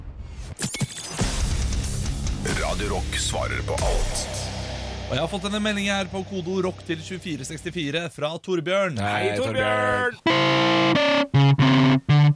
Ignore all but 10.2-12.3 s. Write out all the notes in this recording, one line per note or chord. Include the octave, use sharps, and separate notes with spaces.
E4 C5
C#4 D5
C#3
C#3 C4
D3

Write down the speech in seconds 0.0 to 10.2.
Radio Rock svarer på alt Og jeg har fått en melding her på kodo rock til 2464 fra Torbjørn. Hei, Torbjørn!